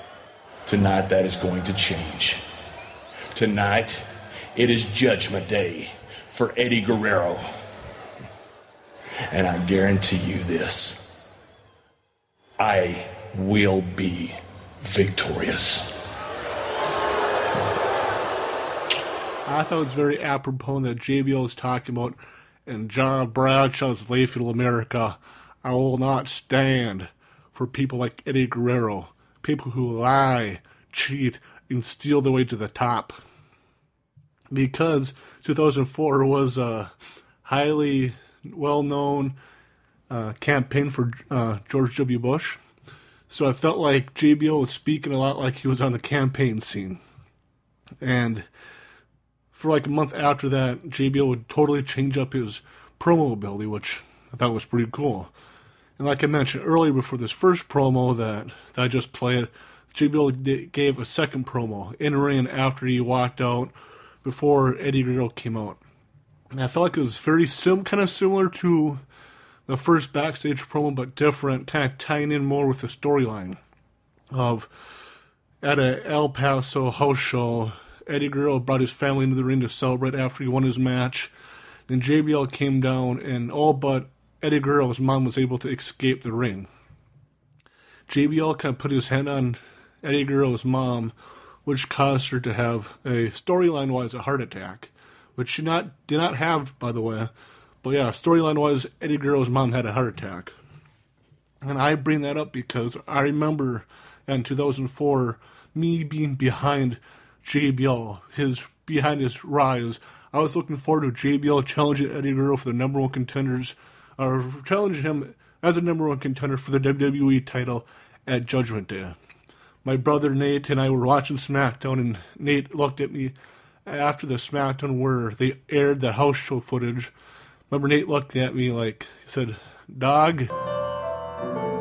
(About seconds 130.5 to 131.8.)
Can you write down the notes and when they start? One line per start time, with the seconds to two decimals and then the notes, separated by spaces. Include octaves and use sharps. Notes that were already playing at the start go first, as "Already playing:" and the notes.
Already playing: E2 B2 F#3 C5 D5
130.67 D5
131.02 E5
131.38 E2 C3 F#3 D5
131.56 A4